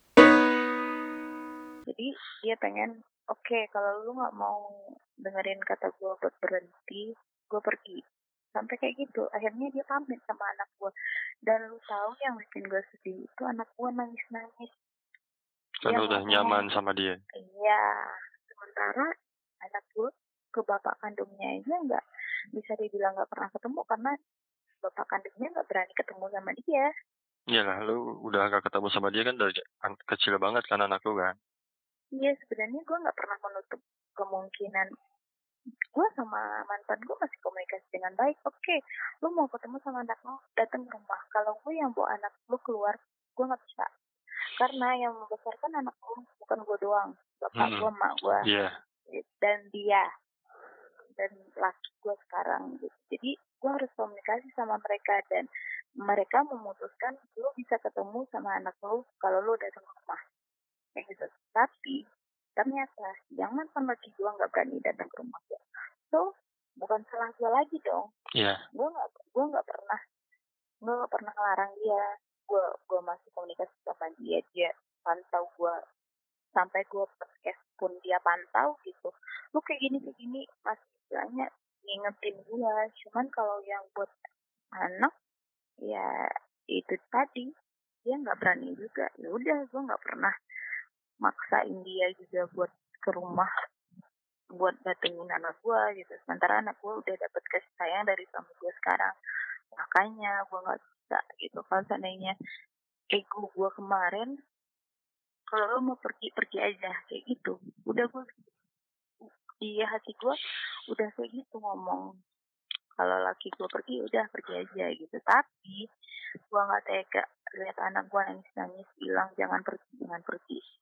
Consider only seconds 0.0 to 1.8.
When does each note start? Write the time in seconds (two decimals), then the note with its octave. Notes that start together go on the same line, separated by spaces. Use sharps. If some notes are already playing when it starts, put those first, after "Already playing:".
0.17 B3 D#4 B4 C#5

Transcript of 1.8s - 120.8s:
jadi dia pengen oke okay, kalau lu nggak mau dengerin kata gue buat berhenti gue pergi. Sampai kayak gitu akhirnya dia pamit sama anak gue dan lu tahu yang bikin gue sedih itu anak gue nangis nangis karena udah nyaman sama dia. Iya sementara anak gue ke bapak kandungnya aja nggak bisa dibilang nggak pernah ketemu karena bapak kandungnya nggak berani ketemu sama dia Iya lah, lu udah gak ketemu sama dia kan dari kecil banget kan anak lu kan? Iya, sebenarnya gue gak pernah menutup kemungkinan gue sama mantan gue masih komunikasi dengan baik. Oke, okay, lu mau ketemu sama anak lu, datang ke rumah. Kalau gue yang bawa anak lu keluar, gue gak bisa. Karena yang membesarkan anak lu bukan gue doang, bapak hmm. gue, mak gue, yeah. dan dia, dan laki gue sekarang. Gitu. Jadi gue harus komunikasi sama mereka dan mereka memutuskan lo bisa ketemu sama anak lo kalau lo datang ke rumah. Kayak gitu. Tapi ternyata yang mantan lagi gue nggak berani datang ke rumah gue so bukan salah gue lagi dong. Yeah. gue nggak gue nggak pernah gue nggak pernah ngelarang dia. Gue gue masih komunikasi sama dia. Dia pantau gue sampai gue podcast pun dia pantau gitu. Lu kayak gini kayak gini masih istilahnya ngingetin gue cuman kalau yang buat anak ya itu tadi dia nggak berani juga. Ya udah gue nggak pernah maksain dia juga buat ke rumah buat datengin anak gue gitu. Sementara anak gue udah dapet kasih sayang dari suami gue sekarang. Makanya gue nggak bisa gitu. Kalau seandainya ego gue kemarin kalau lo mau pergi pergi aja. Kayak gitu. Udah gue di hati gue udah kayak gitu ngomong kalau laki gue pergi udah pergi aja gitu. Tapi gue nggak tega lihat anak gue nangis nangis hilang jangan pergi jangan pergi.